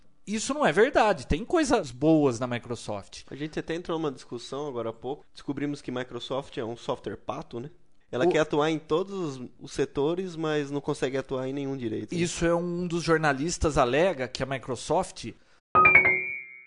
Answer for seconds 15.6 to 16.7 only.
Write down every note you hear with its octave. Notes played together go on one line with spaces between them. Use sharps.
D#6
D7
C#7
C7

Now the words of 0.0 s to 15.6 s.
Isso não é verdade, tem coisas boas na Microsoft. A gente até entrou numa discussão agora há pouco, descobrimos que Microsoft é um software pato, né? Ela O- quer atuar em todos os- setores, mas não consegue atuar em nenhum direito. né? Isso é um dos jornalistas alega que a Microsoft,